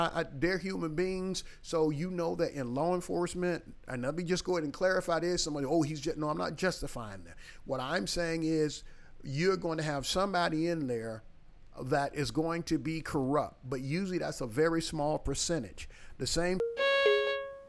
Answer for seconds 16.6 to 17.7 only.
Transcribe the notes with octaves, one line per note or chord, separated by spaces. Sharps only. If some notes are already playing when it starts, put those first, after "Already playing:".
Already playing: A#4
C#5
G#4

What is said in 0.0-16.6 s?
I, I, they're human beings, so you know that in law enforcement. And let me just go ahead and clarify this. Somebody, oh, he's just no. I'm not justifying that. What I'm saying is, you're going to have somebody in there that is going to be corrupt, but usually that's a very small percentage. The same